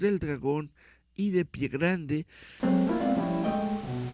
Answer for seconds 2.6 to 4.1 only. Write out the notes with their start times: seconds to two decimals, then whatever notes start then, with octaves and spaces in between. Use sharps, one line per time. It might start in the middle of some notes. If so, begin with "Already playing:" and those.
2.63 F#3 G#3 A3 C4
2.87 A3 A#3 E4 F4
3.00 G#3 B3 C4 D5 F5
3.15 A2 F3 G3 C#4 E4
3.44 G#3 A3 D#5 G5
3.83 C#2 B2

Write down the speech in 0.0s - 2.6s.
del dragón y de pie grande,